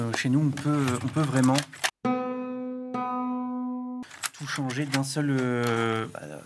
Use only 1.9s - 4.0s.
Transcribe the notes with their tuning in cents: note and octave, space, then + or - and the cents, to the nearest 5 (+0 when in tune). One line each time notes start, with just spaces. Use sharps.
B3 +40
B3 +20